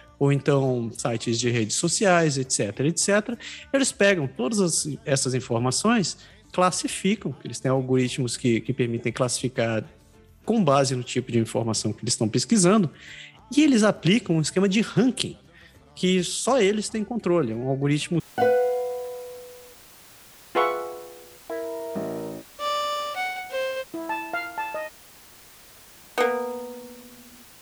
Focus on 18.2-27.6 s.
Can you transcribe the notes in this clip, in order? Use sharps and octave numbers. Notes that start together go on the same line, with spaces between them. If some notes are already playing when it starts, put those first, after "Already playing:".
B4 F5 F#5
F4 G#4 B4 E5 F#5 C#6
E4 A#4
A1
D5
F#5
C5
E4
A5
F5
A5
D#5
A#3 B3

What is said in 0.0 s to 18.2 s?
ou então sites de redes sociais, etc, etc. Eles pegam todas as, essas informações classificam, eles têm algoritmos que, que permitem classificar com base no tipo de informação que eles estão pesquisando, e eles aplicam um esquema de ranking que só eles têm controle, é um algoritmo